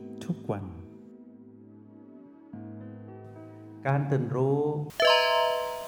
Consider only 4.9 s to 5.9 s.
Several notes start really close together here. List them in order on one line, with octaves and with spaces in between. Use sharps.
E5 B4 D#5 C6 A#5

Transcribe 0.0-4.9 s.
ทุกวันการตื่นรู้